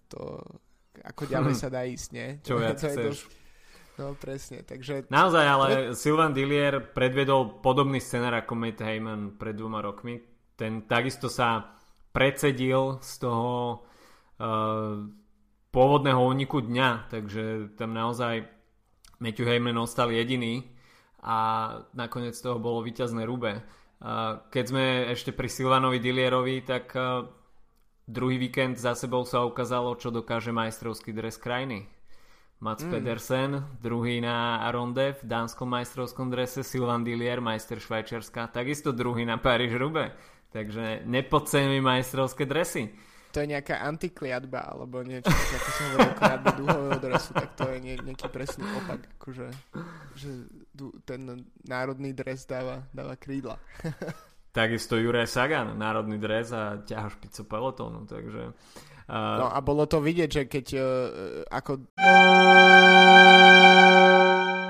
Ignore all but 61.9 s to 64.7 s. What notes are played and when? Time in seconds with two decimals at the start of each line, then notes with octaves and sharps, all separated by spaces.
62.00 F#3 G5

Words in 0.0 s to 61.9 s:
to ako ďalej sa dá ísť, nie? Čo viac to chceš. To... No presne, takže... Naozaj, ale Pre... Sylvan Dillier predvedol podobný scenár ako Matt Heyman pred dvoma rokmi. Ten takisto sa predsedil z toho uh, pôvodného úniku dňa, takže tam naozaj Matthew Heyman ostal jediný a nakoniec toho bolo víťazné rube. Uh, keď sme ešte pri Silvanovi Dillierovi, tak uh, Druhý víkend za sebou sa ukázalo, čo dokáže majstrovský dres krajiny. Mats mm. Pedersen, druhý na ronde v dánskom majstrovskom drese, Silvan Dillier, majster Švajčiarska, takisto druhý na Paríž Rube. Takže nepodceňuj majstrovské dresy. To je nejaká antikliadba, alebo niečo, ako som hovoril, kliadba duhového dresu, tak to je nie, nejaký presný opak, akože že ten národný dres dáva, dáva krídla. Takisto Juraj Sagan, národný dres a ťaha špicu pelotónu, takže... Uh... No a bolo to vidieť, že keď, uh, ako,